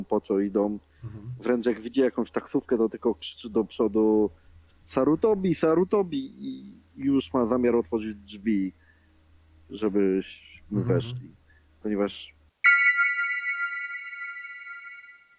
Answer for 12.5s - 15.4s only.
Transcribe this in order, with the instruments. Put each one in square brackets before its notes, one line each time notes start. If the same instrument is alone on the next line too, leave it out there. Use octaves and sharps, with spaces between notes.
[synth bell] F6 B6 C#7